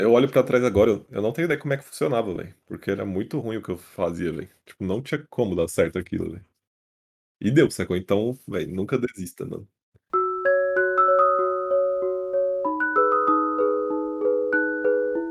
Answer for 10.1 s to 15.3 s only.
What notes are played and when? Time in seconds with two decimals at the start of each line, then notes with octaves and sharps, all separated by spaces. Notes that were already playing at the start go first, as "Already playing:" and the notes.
10.13 F#4 E6
10.45 C#5 G#6
10.76 F#4 F#6
10.98 E6
11.08 C#5
11.19 D#6
11.39 F#4
11.71 C#5
12.02 F#4
12.33 C#5
12.65 D#4 B5
12.80 F#6
12.96 G#4 B4 E6
13.12 D#6
13.27 D#4 D#6
13.59 G#4 B4
13.90 D#4
14.21 G#4 B4
14.53 D#4 F#6
14.84 G#4 B4
15.15 E4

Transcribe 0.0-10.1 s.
eu olho pra tipo, trás agora, eu, eu não tenho ideia como é que funcionava, velho. Porque era muito ruim o que eu fazia, velho. Tipo, não tinha como dar certo aquilo, velho. E deu, sacou? Então, velho, nunca desista, mano.